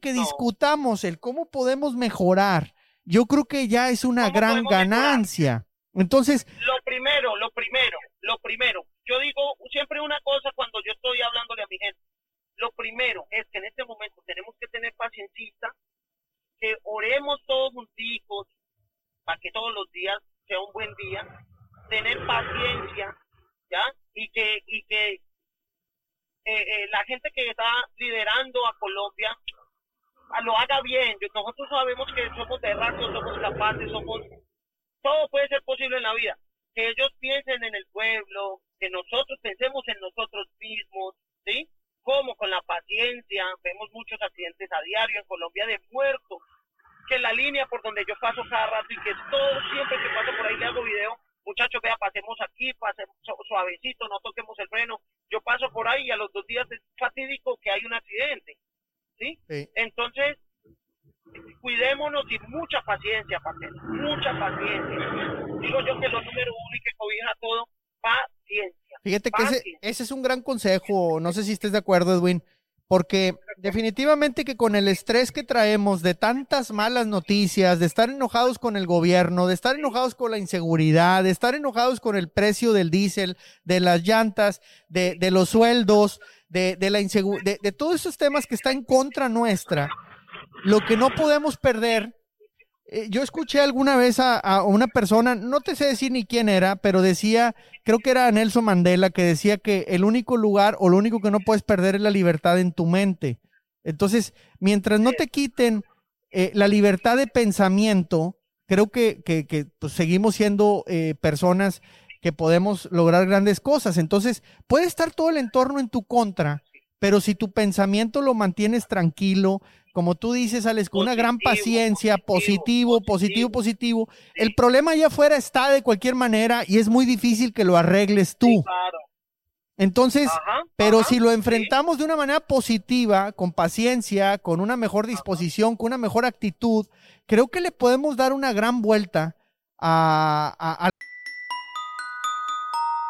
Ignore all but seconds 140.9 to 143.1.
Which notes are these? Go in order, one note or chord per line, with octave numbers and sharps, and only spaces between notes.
B6
B6
B5
D#6
F#6
D#6
D#6
A#5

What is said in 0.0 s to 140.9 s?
que discutamos el cómo podemos mejorar, yo creo que ya es una gran ganancia. Entonces, lo primero, lo primero, lo primero, yo digo siempre una cosa cuando yo estoy hablándole a mi gente. Lo primero es que en este momento tenemos que tener paciencia que oremos todos juntos para que todos los días sea un buen día, tener paciencia, ¿ya? Y que, y que eh, eh, la gente que está liderando a Colombia lo haga bien. Nosotros sabemos que somos de rato, somos capaces, somos... Todo puede ser posible en la vida. Que ellos piensen en el pueblo, que nosotros pensemos en nosotros mismos, ¿sí? Como con la paciencia, vemos muchos accidentes a diario en Colombia de muertos, que la línea por donde yo paso cada rato y que todo, siempre que paso por ahí le hago video, muchachos, vea, pasemos aquí, pasemos suavecito, no toquemos el freno. Yo paso por ahí y a los dos días es fatídico que hay un accidente. ¿Sí? Entonces, cuidémonos y mucha paciencia, mucha paciencia. Digo yo que lo número uno y que cobija todo, paciencia. Fíjate que ese, ese es un gran consejo, no sé si estés de acuerdo, Edwin porque definitivamente que con el estrés que traemos de tantas malas noticias, de estar enojados con el gobierno, de estar enojados con la inseguridad, de estar enojados con el precio del diésel, de las llantas, de, los sueldos, de, la inseguridad, de todos esos temas que están en contra nuestra, lo que no podemos perder eh, yo escuché alguna vez a, una persona, no te sé decir ni quién era, pero decía, creo que era Nelson Mandela, que decía que el único lugar o lo único que no puedes perder es la libertad en tu mente. Entonces, mientras no te quiten eh, la libertad de pensamiento, creo que, que, pues, seguimos siendo eh, personas que podemos lograr grandes cosas. Entonces, puede estar todo el entorno en tu contra, pero si tu pensamiento lo mantienes tranquilo, como tú dices, Alex, con una gran paciencia, positivo, positivo, positivo, El problema allá afuera está de cualquier manera y es muy difícil que lo arregles tú. Entonces, pero si lo enfrentamos de una manera positiva, con paciencia, con una mejor disposición, con una mejor actitud, creo que le podemos dar una gran vuelta a,